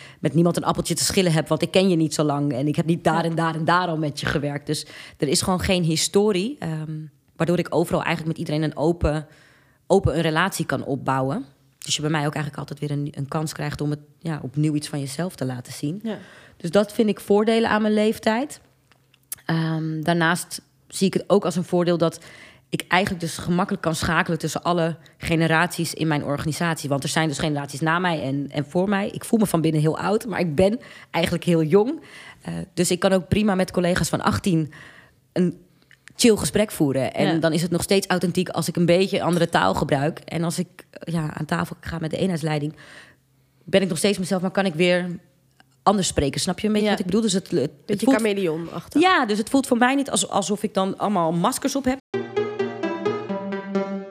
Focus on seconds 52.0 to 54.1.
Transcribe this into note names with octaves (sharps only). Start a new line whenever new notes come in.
A#2 G4
A#2 G#4
A#2 G4
G3 E4
A#2 G#4
G3
G3
G3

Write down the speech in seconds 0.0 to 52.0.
met niemand een appeltje te schillen heb, want ik ken je niet zo lang. En ik heb niet daar en daar en daar al met je gewerkt. Dus er is gewoon geen historie. ehm, waardoor ik overal eigenlijk met iedereen een open, open een relatie kan opbouwen. Dus je bij mij ook eigenlijk altijd weer een, een kans krijgt om het ja, opnieuw iets van jezelf te laten zien. Ja. Dus dat vind ik voordelen aan mijn leeftijd. Ehm, daarnaast zie ik het ook als een voordeel dat ik eigenlijk dus gemakkelijk kan schakelen tussen alle generaties in mijn organisatie. Want er zijn dus generaties na mij en, en voor mij. Ik voel me van binnen heel oud, maar ik ben eigenlijk heel jong. Eh, dus ik kan ook prima met collega's van 18 een chill gesprek voeren. En Ja. dan is het nog steeds authentiek als ik een beetje andere taal gebruik. En als ik ja, aan tafel ga met de eenheidsleiding, ben ik nog steeds mezelf, maar kan ik weer anders spreken. Snap je een beetje Ja. wat ik bedoel? Dus het, het, Beetje voelt, chameleon-achtig. ja, dus het voelt voor mij niet als, alsof ik dan allemaal maskers op heb,